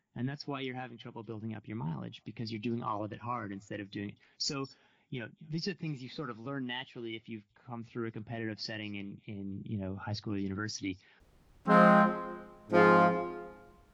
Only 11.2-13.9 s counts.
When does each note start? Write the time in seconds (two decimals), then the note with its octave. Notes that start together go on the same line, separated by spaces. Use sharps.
11.68 F3 G#3 C4
12.71 G#2 F3 C4 F4 G#4